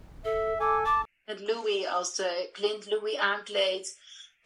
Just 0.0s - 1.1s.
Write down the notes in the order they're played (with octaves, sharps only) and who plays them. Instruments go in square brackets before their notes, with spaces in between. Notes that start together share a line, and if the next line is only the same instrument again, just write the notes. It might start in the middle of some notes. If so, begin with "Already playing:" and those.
[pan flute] A4 [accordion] E5
[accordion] A4 G#5 [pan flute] D6
[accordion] A5 [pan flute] D6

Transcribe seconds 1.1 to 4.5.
met Louis. Als uh, Clint Louis aankleedt.